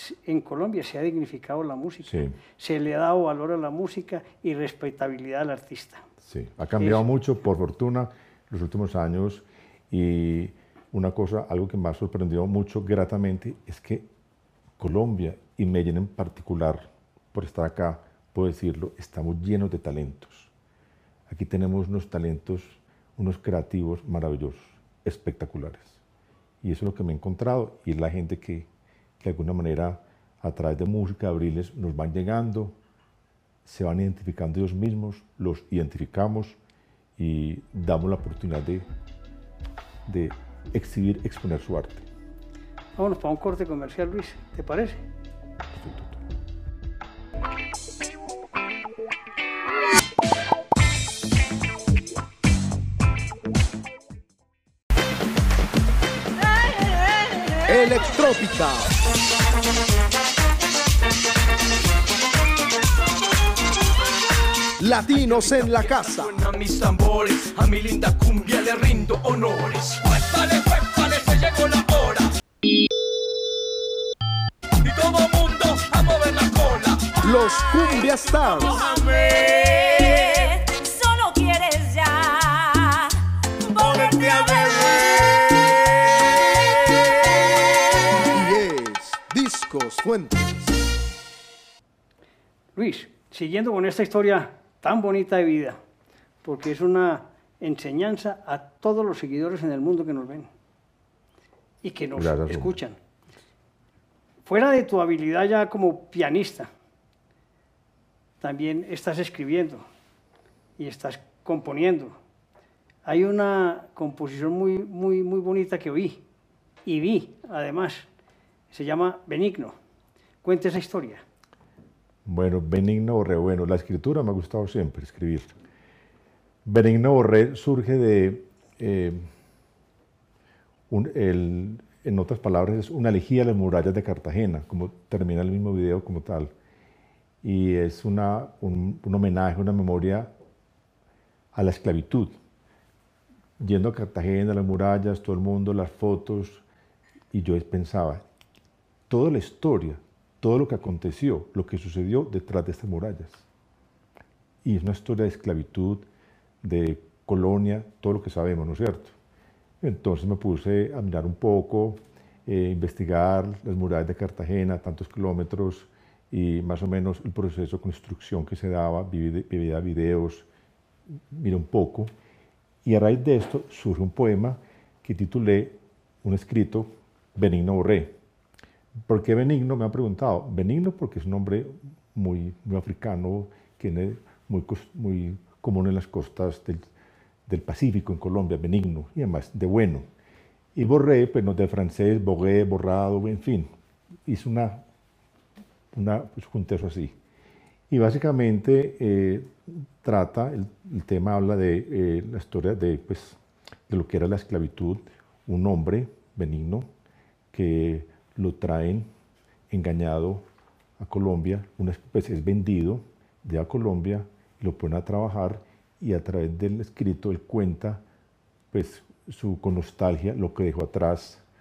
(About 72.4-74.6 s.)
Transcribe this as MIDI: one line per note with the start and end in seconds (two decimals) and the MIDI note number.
72.63 72.86 56
72.63 72.86 57
72.63 72.86 60
72.63 72.86 61
72.63 72.86 63
72.63 72.86 68
72.91 74.13 69
72.91 74.13 71
74.21 74.48 45
74.21 74.48 79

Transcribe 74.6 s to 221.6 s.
Y todo mundo a mover la cola. Los Cumbia Stars. Solo quieres ya ponerte a ver. Fuentes. Luis, siguiendo con esta historia tan bonita de vida, porque es una enseñanza a todos los seguidores en el mundo que nos ven y que nos escuchan. Fuera de tu habilidad ya como pianista, también estás escribiendo y estás componiendo. Hay una composición muy, muy, muy bonita que oí y vi, además, se llama Benigno. Cuente esa historia. Bueno, Benigno Borré, bueno, la escritura me ha gustado siempre, escribir. Benigno Borré surge de, eh, en otras palabras, es una elegía a las murallas de Cartagena, como termina el mismo video como tal. Y es una, un, un homenaje, una memoria a la esclavitud. Yendo a Cartagena, las murallas, todo el mundo, las fotos, y yo pensaba, toda la historia, todo lo que aconteció, lo que sucedió detrás de estas murallas. Y es una historia de esclavitud, de colonia, todo lo que sabemos, ¿no es cierto? Entonces me puse a mirar un poco, eh, investigar las murallas de Cartagena, tantos kilómetros, y más o menos el proceso de construcción que se daba, vivía videos, miré un poco, y a raíz de esto surge un poema que titulé un escrito Benigno Borré, ¿Por qué benigno? Me han preguntado. Benigno porque es un nombre muy, muy africano, que muy, común en las costas del, del Pacífico, en Colombia, benigno, y además de bueno. Y borré, pues no de francés, borré, borrado, en fin. Hice una, una pues, junté eso así. Y básicamente eh, trata, el, el tema habla de eh, la historia de, pues, de lo que era la esclavitud, un hombre benigno que lo traen engañado a Colombia, una, pues, es vendido de a Colombia lo ponen a trabajar y a través del escrito él cuenta pues su con nostalgia lo que dejó atrás,